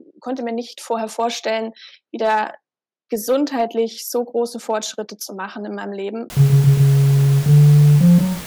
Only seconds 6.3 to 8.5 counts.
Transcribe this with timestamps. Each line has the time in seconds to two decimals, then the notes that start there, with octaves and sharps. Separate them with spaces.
6.37 C#3
6.50 C#3
6.64 C#3
6.77 C#3
7.46 D3
8.01 F3
8.18 F#3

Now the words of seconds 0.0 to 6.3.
konnte mir nicht vorher vorstellen, wieder gesundheitlich so große Fortschritte zu machen in meinem Leben.